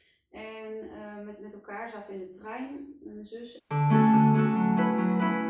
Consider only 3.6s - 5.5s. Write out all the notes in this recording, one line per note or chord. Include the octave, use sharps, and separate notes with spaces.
D3
A3 C#4 F#4 A4
D3
A3 C#4 F#4 A4
F#3
C#4 E4 B4
F#3
C#4 E4 B4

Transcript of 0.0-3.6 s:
En eh, met, met elkaar zaten we in de trein, met mijn zus.